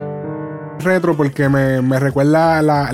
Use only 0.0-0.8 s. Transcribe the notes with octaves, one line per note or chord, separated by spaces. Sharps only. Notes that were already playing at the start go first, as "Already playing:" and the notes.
Already playing: G2 D3 D4
D#3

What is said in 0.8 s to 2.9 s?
retro porque me, me recuerda la,